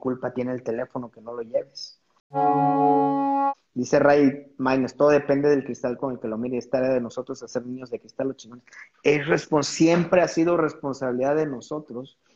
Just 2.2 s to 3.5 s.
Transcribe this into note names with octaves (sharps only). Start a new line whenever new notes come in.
D3 C#4
D3
D3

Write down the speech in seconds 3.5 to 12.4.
Dice Ray Mines, todo depende del cristal con el que lo mire. Es tarea de nosotros hacer niños de cristal o chingones. Es siempre ha sido responsabilidad de nosotros